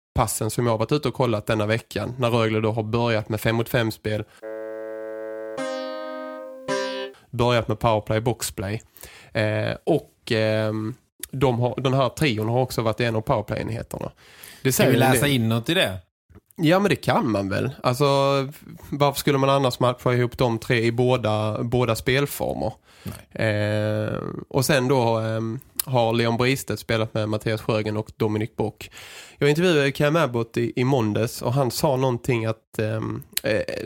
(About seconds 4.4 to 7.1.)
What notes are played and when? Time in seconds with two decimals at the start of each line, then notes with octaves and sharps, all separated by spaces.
4.43 A2
5.58 C4 D#4
6.68 G3 C4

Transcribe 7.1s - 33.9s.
börjat med powerplay, boxplay. Eh, och eh, de har, den här trion har också varit en av powerplay-enheterna. Ska vi läsa in något i det? Ja men det kan man väl. Alltså varför skulle man annars matcha ihop de tre i båda, båda spelformer? Eh, och sen då eh, har Leon Bristedt spelat med Mattias Sjögren och Dominic Bock. Jag intervjuade Cam Abbott i, i måndags och han sa någonting att ehm, eh,